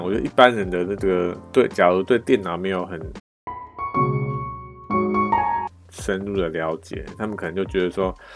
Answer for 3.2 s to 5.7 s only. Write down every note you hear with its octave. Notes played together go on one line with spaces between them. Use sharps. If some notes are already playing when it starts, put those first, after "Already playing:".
B5
C#6
C#2 B2 F#3 C#6
G#2 F#3 C#6
C#6
A#5
G#5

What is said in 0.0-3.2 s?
我觉得一般人的那个对，假如对电脑没有很